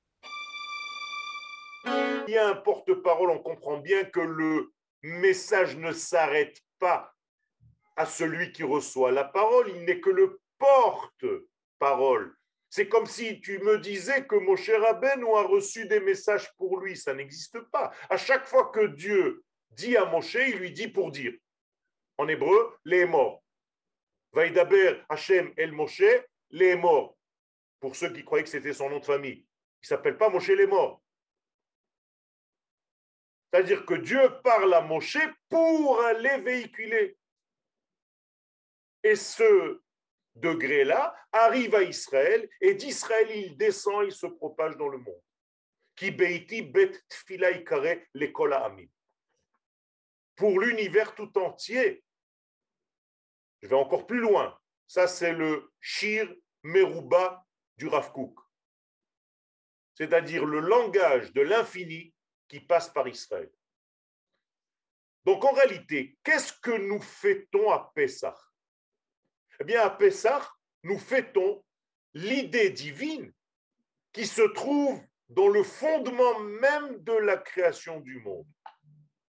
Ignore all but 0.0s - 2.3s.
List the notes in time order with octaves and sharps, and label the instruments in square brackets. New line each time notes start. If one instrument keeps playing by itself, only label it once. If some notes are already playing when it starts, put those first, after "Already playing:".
[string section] D6
[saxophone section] B3 [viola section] C#4 A4